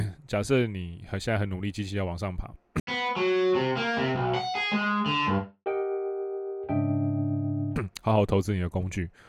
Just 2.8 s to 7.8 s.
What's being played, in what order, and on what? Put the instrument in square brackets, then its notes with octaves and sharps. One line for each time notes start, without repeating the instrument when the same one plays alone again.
[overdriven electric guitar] B3
F#3
C3
A#3
C3
B1
F#5
G#4
G#3
D3
G2
[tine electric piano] G4 A#4 D#5 F#5 G5
G#2 C#3 D4 D#5 E5 G5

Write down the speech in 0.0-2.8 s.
假设你很现在很努力，机器要往上爬，